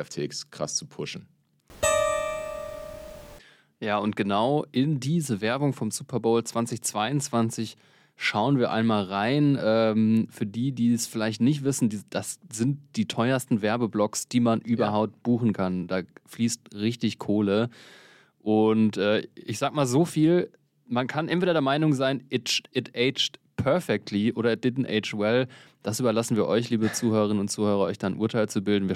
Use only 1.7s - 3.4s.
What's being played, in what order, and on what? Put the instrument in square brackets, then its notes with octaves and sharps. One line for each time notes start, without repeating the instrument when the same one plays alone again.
[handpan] D5 [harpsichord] D#5 A5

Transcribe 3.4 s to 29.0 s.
Ja, und genau in diese Werbung vom Super Bowl 2022 schauen wir einmal rein. Ähm, für die, die es vielleicht nicht wissen, die, das sind die teuersten Werbeblocks, die man überhaupt ja. buchen kann. Da fließt richtig Kohle. Und äh, ich sag mal so viel, man kann entweder der Meinung sein, it, it aged perfectly oder it didn't age well. Das überlassen wir euch, liebe Zuhörerinnen und Zuhörer, euch dann ein Urteil zu bilden. Wir